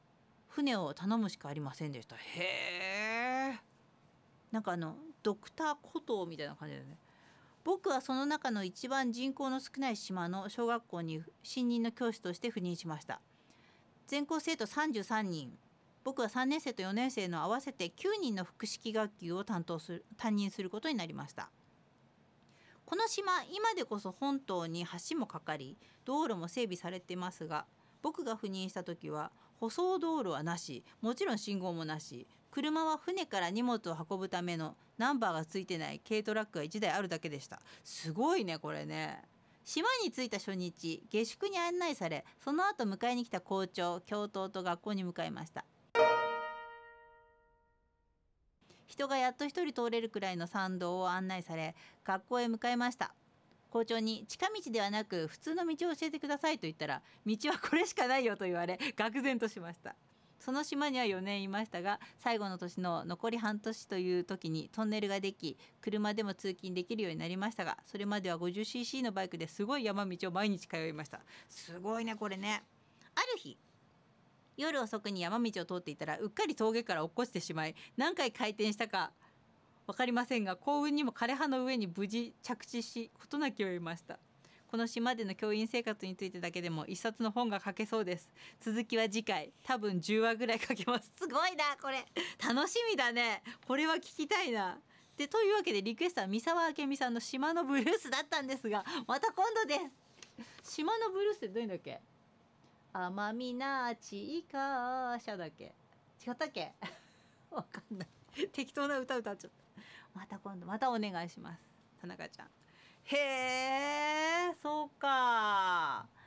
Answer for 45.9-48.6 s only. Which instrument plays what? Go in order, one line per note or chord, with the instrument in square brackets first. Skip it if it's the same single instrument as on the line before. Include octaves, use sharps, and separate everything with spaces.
[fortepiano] A#4 D#5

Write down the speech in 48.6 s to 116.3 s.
人がやっと一人通れるくらいの参道を案内され学校へ向かいました。校長に近道ではなく普通の道を教えてくださいと言ったら道はこれしかないよと言われ愕然としました。その島には4年いましたが最後の年の残り半年という時にトンネルができ車でも通勤できるようになりましたがそれまでは 50cc のバイクですごい山道を毎日通いました。すごいねこれね。ある日夜遅くに山道を通っていたらうっかり峠から落っこちてしまい何回回転したか分かりませんが幸運にも枯葉の上に無事着地し事なきを得ました。この島での教員生活についてだけでも一冊の本が書けそうです。続きは次回。多分10話ぐらい書けます。すごいなこれ。楽しみだね。これは聞きたいな。でというわけでリクエストは三沢明美さんの島のブルースだったんですがまた今度です。島のブルースってどういうんだっけ？奄美なちいかしゃだっけ？違ったっけ？わかんない。適当な歌歌っちゃった。また今度またお願いします。田中ちゃん。へえそうか。